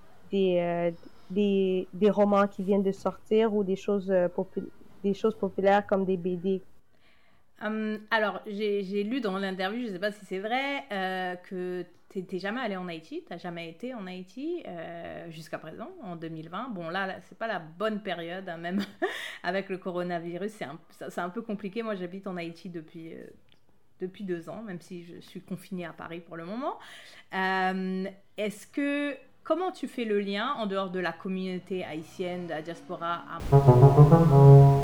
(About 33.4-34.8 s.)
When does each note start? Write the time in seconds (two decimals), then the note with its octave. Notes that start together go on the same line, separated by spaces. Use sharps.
33.52 C#3
33.67 B2
33.82 C#3
33.97 D3
34.11 E3
34.26 C#3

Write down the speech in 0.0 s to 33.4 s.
des, des, des, romans qui viennent de sortir ou des choses, des choses populaires comme des BD, Hum, alors, j'ai lu dans l'interview, je ne sais pas si c'est vrai, euh, que tu n'es jamais allé en Haïti, tu n'as jamais été en Haïti euh, jusqu'à présent, en 2020. Bon, là, c'est pas la bonne période, hein, même avec le coronavirus, c'est un, un, peu compliqué. Moi, j'habite en Haïti depuis, euh, depuis deux ans, même si je suis confinée à Paris pour le moment. Hum, est-ce que Comment tu fais le lien en dehors de la communauté haïtienne, de la diaspora à